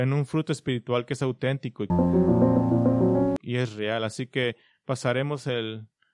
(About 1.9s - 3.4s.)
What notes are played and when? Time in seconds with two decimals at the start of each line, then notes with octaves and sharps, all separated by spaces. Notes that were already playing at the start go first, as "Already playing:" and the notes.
Already playing: F2
1.98 C4
2.13 F#3
2.28 A#2
2.42 C4
2.56 C4
2.71 A#2
2.86 C4
3.00 F#3
3.15 C#4